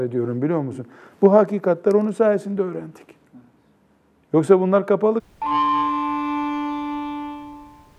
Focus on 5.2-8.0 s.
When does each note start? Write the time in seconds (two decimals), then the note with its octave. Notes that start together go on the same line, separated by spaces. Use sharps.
5.42 D4 A5 C6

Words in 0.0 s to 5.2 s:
ediyorum biliyor musun? Bu hakikatler onun sayesinde öğrendik. Yoksa bunlar kapalı